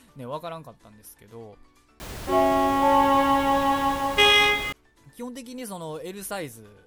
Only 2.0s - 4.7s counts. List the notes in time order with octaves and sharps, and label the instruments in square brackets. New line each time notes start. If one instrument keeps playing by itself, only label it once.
[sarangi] C#4 [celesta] F#4 E5
[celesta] C#5 A5
[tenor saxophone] G#4